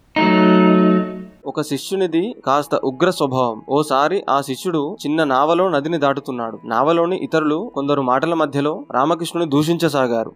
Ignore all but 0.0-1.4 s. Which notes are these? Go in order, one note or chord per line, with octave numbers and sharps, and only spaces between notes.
F#3 A3 D#4